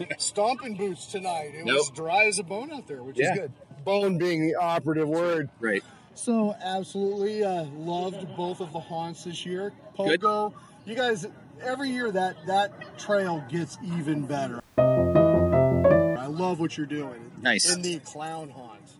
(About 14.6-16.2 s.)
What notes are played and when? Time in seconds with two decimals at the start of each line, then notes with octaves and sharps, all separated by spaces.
14.78 C3 D#5
14.97 F2
15.15 E3 D#5
15.34 F2
15.52 C3 E5
15.71 F2
15.84 C#5
15.90 E3 D5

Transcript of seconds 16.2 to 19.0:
I love what you're doing. Nice. In the clown haunt.